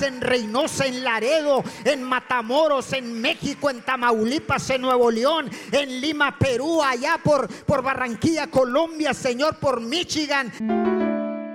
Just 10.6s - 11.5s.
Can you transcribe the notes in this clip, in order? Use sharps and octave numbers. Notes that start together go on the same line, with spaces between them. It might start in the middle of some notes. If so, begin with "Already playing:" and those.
Already playing: A3
F4 G4
E4 F#4
D4 E4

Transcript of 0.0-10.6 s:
en Reynosa, en Laredo, en Matamoros, en México, en Tamaulipas, en Nuevo León, en Lima, Perú, allá por, por Barranquilla Colombia, Señor, por Michigan,